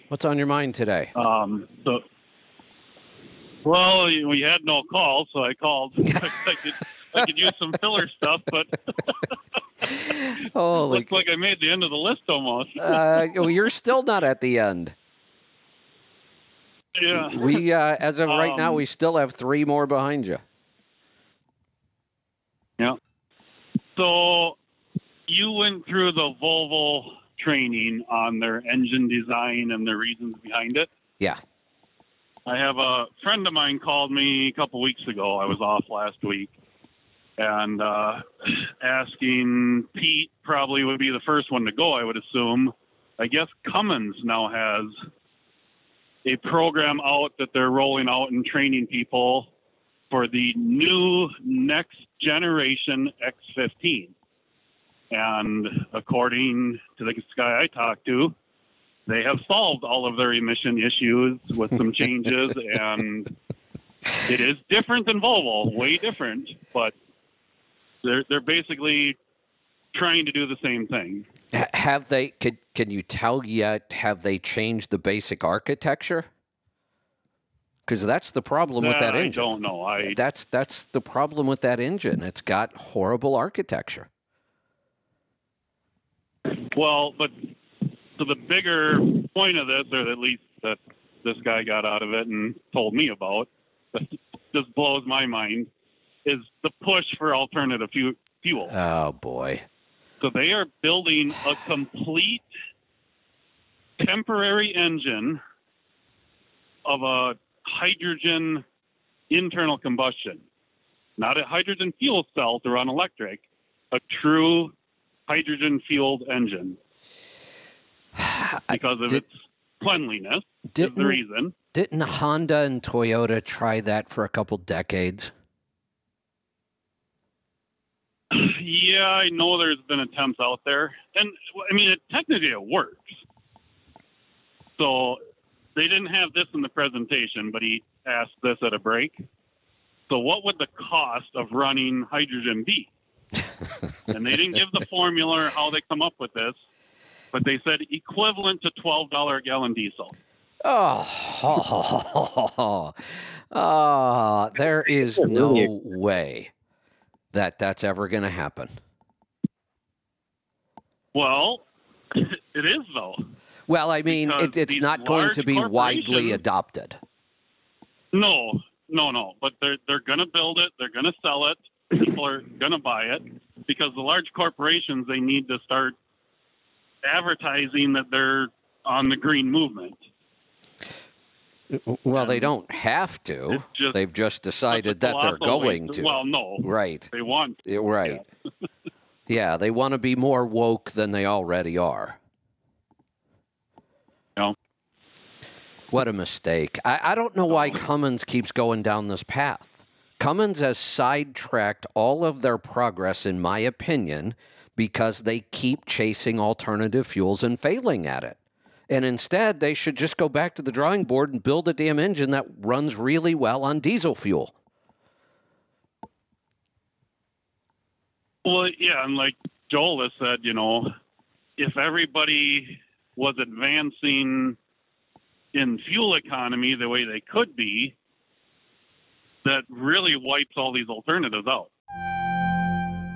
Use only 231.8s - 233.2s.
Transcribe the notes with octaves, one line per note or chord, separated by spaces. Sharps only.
F1 F3 G5